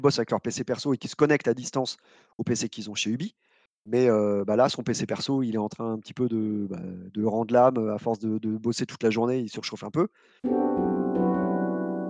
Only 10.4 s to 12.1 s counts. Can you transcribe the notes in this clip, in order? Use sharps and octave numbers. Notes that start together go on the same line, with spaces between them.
B3 C4 D4 F#4 G4 A4
F#3 G3 E4 F4
F#3 C#4 E4 F#4 B4
G3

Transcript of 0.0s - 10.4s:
bossent avec leur PC perso et qui se connectent à distance au PC qu'ils ont chez Ubi. Mais bah, là, son PC perso, il est en train un petit peu de, bah, de le rendre l'âme, à force de de bosser toute la journée, il surchauffe un peu.